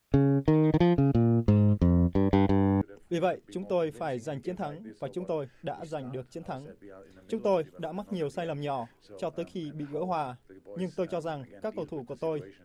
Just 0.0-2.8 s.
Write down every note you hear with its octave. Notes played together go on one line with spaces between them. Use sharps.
C#3
D#3
D#3
F3
C#3
A#2
G#2
F2
G2
G2
G2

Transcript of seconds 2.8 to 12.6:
Vì vậy, chúng tôi phải giành chiến thắng và chúng tôi đã giành được chiến thắng. Chúng tôi đã mắc nhiều sai lầm nhỏ cho tới khi bị gỡ hòa, nhưng tôi cho rằng các cầu thủ của tôi